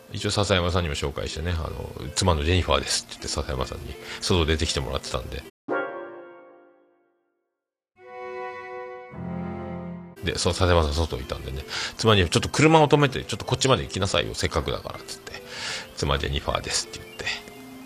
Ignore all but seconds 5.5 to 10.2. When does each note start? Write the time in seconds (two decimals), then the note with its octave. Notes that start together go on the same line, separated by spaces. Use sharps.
5.68 D4 F4 G4 A#4 C5 C#5
8.00 F#4 B4
9.11 F2 C3 F3 G#3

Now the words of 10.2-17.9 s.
でそう笹山さん外いたんでね。妻にちょっと車を止めてちょっとこっちまで行きなさいよせっかくだからっつって。妻ジェニファーですって言って。